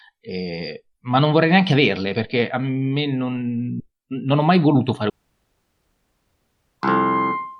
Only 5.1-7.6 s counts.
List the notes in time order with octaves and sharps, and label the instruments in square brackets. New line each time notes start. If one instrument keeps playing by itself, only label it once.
[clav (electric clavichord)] C2 F2 [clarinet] C6